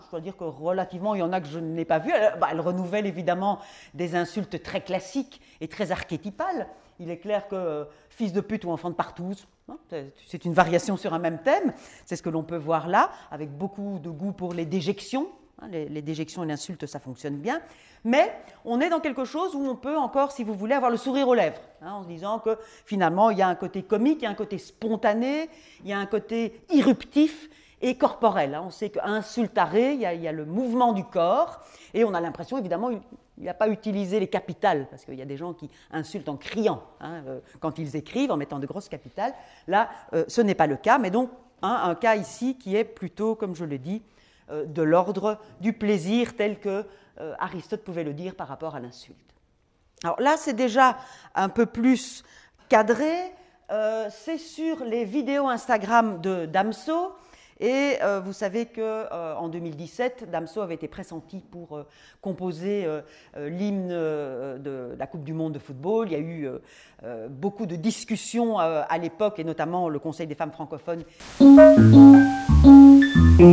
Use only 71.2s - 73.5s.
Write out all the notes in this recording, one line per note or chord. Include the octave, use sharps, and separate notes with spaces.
C#4
D#5
A2
C#4
G5
D2
C#4
A6
E2
F3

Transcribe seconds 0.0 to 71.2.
Je dois dire que relativement, il y en a que je n'ai pas vu. Elle, bah, elle renouvelle évidemment des insultes très classiques et très archétypales. Il est clair que euh, fils de pute ou enfant de partouze, hein, c'est- une variation sur un même thème. C'est ce que l'on peut voir là, avec beaucoup de goût pour les déjections. hein. Les, les déjections et l'insulte, ça fonctionne bien. Mais on est dans quelque chose où on peut encore, si vous voulez, avoir le sourire aux lèvres, en se disant que finalement, il y a un côté comique, il y a un côté spontané, il y a un côté irruptif et corporel. hein. On sait qu'insultare, il, y a- il y a le mouvement du corps, et on a l'impression, évidemment, il n'y a pas utilisé les capitales, parce qu'il y a des gens qui insultent en criant hein, euh, quand ils écrivent, en mettant de grosses capitales. Là, euh, ce n'est pas le cas, mais donc hein, un cas ici qui est plutôt, comme je le dis, euh, de l'ordre du plaisir tel que Aristote pouvait le dire par rapport à l'insulte. Alors là, c'est déjà un peu plus cadré. C'est sur les vidéos Instagram de Damso. Et euh, vous savez que euh, en 2017, Damso avait été pressenti pour euh, composer euh, l'hymne de la Coupe du Monde de football. Il y a eu beaucoup de discussions à l'époque, et notamment le Conseil des femmes francophones